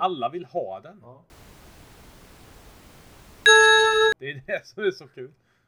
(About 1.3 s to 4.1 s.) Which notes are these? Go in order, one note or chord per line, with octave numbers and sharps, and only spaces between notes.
A4 G#6